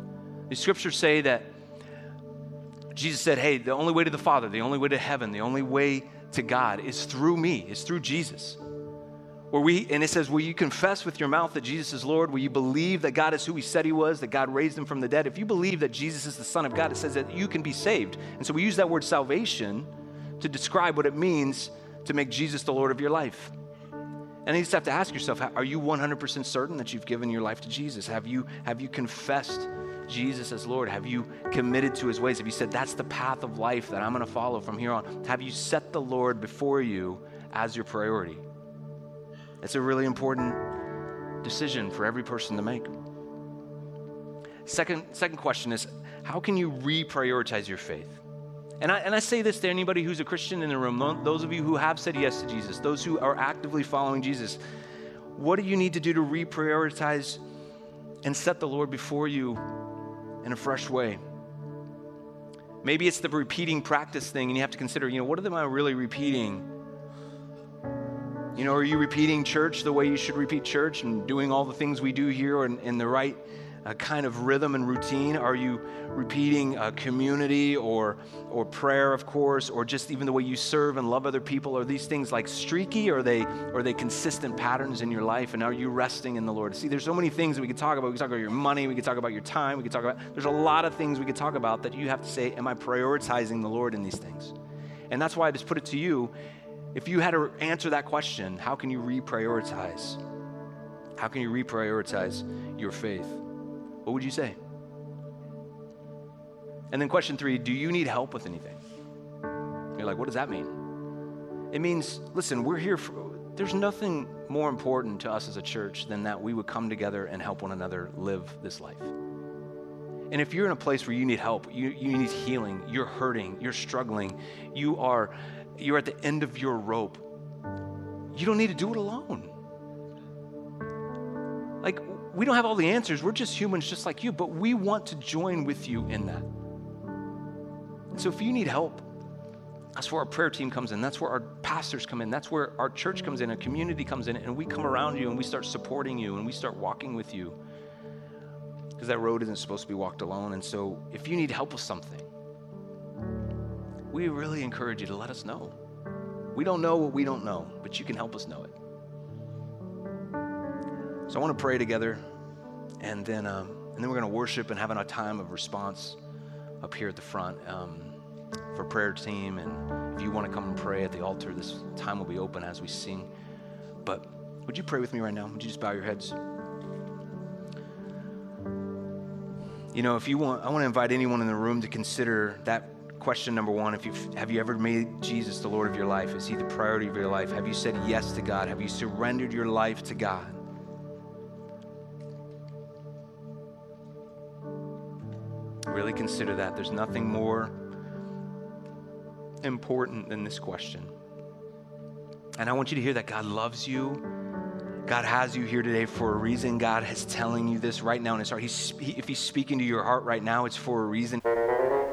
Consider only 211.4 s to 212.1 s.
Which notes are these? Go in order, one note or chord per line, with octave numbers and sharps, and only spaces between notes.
A#2
A#2
B2
C3
C#3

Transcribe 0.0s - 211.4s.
The scriptures say that Jesus said, Hey, the only way to the Father, the only way to heaven, the only way to God is through me, is through Jesus. Where we, and it says, Will you confess with your mouth that Jesus is Lord? Will you believe that God is who He said He was, that God raised Him from the dead? If you believe that Jesus is the Son of God, it says that you can be saved. And so we use that word salvation to describe what it means to make Jesus the Lord of your life. And you just have to ask yourself, are you 100% certain that you've given your life to Jesus? Have you, have you confessed Jesus as Lord? Have you committed to his ways? Have you said, that's the path of life that I'm going to follow from here on? Have you set the Lord before you as your priority? It's a really important decision for every person to make. Second, second question is, how can you reprioritize your faith? And I, and I say this to anybody who's a Christian in the room, those of you who have said yes to Jesus, those who are actively following Jesus. What do you need to do to reprioritize and set the Lord before you in a fresh way? Maybe it's the repeating practice thing, and you have to consider, you know, what am I really repeating? You know, are you repeating church the way you should repeat church and doing all the things we do here in, in the right a kind of rhythm and routine? Are you repeating a community or, or prayer, of course, or just even the way you serve and love other people? Are these things like streaky or are they, are they consistent patterns in your life? And are you resting in the Lord? See, there's so many things that we could talk about. We could talk about your money, we could talk about your time, we could talk about, there's a lot of things we could talk about that you have to say, Am I prioritizing the Lord in these things? And that's why I just put it to you. If you had to answer that question, how can you reprioritize? How can you reprioritize your faith? What would you say? And then question three do you need help with anything? You're like, what does that mean? It means, listen, we're here for, there's nothing more important to us as a church than that we would come together and help one another live this life. And if you're in a place where you need help, you, you need healing, you're hurting, you're struggling, you are you're at the end of your rope, you don't need to do it alone. We don't have all the answers. We're just humans just like you, but we want to join with you in that. And so if you need help, that's where our prayer team comes in. That's where our pastors come in. That's where our church comes in, a community comes in, and we come around you and we start supporting you and we start walking with you. Because that road isn't supposed to be walked alone. And so if you need help with something, we really encourage you to let us know. We don't know what we don't know, but you can help us know it. So I want to pray together, and then um, and then we're going to worship and have a time of response up here at the front um, for prayer team. And if you want to come and pray at the altar, this time will be open as we sing. But would you pray with me right now? Would you just bow your heads? You know, if you want, I want to invite anyone in the room to consider that question number one if you have you ever made jesus the lord of your life is he the priority of your life have you said yes to god have you surrendered your life to god really consider that. There's nothing more important than this question. And I want you to hear that God loves you. God has you here today for a reason. God is telling you this right now in His heart. He's, he, if He's speaking to your heart right now, it's for a reason.